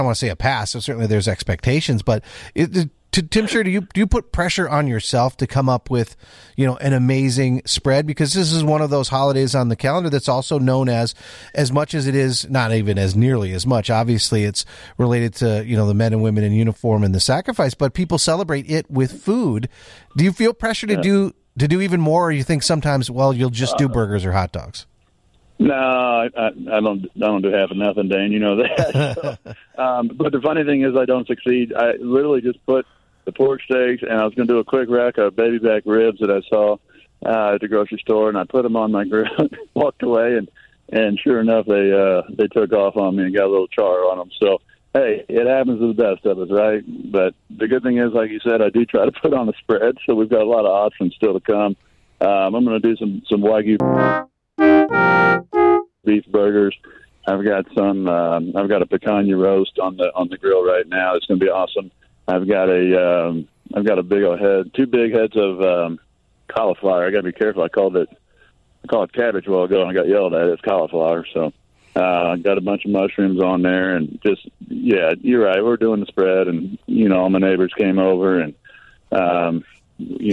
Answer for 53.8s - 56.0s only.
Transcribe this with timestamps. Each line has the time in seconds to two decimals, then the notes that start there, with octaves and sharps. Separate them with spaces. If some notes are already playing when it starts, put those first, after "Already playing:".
Already playing: C2 C3 F3
53.96 C4 D#4
54.59 D#4 G4
54.90 C2 A#2 F3 G4 A#4
55.53 F4 G#4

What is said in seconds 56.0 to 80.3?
beef burgers. I've got some. Um, I've got a picanha roast on the on the grill right now. It's going to be awesome. I've got a. Um, I've got a big old head, two big heads of um, cauliflower. I got to be careful. I called it. I called it cabbage a while ago, and I got yelled at. It's cauliflower. So uh, I got a bunch of mushrooms on there, and just yeah, you're right. We're doing the spread, and you know, all my neighbors came over, and um, you